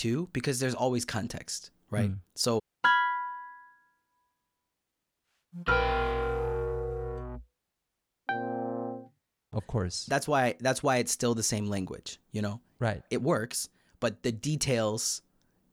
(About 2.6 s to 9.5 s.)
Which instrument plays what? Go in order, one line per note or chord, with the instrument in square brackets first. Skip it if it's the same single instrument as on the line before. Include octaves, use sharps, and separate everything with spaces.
[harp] B5 F6 G#6
[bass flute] F3
[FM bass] A#1 [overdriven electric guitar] B2 G5 [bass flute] A#4 [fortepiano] B4 F6
[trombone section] A#2 C4 [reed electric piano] G5